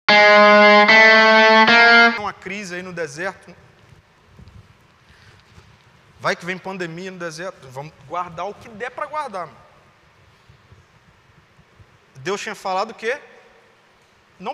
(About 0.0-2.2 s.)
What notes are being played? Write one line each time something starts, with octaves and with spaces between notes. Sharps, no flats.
G#3
A3
A#3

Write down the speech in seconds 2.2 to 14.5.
uma crise aí no deserto. Vai que vem pandemia no deserto. Vamos guardar o que der para guardar. Deus tinha falado o quê? Não